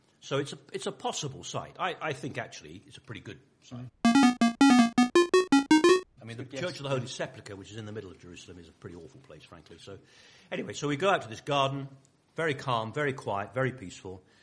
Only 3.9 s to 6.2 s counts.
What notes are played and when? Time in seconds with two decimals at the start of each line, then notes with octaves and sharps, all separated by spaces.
4.05 A#3
4.15 C#4
4.23 B3
4.41 A#3
4.61 C#4
4.70 B3
4.79 A#3
4.97 B3
5.15 F4
5.34 F#4
5.52 C#4
5.71 D#4
5.84 F4
5.89 F#4